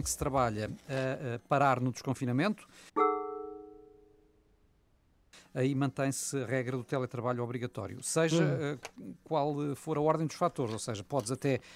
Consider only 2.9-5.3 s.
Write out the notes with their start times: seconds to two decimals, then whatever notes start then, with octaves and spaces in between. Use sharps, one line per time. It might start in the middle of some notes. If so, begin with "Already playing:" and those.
2.96 D#4 G#4 A4 F#5 E6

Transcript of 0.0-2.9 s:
em que se trabalha a, a parar no desconfinamento,